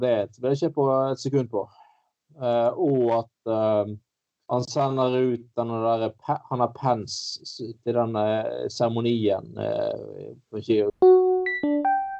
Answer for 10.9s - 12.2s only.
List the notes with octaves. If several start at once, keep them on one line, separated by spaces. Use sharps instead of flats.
F#4
B6
D4
G5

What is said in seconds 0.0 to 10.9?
det tviler jeg ikke på et sekund på. Eh, og at eh, han sender ut denne der, han har pens til denne seremonien. Eh, for ikke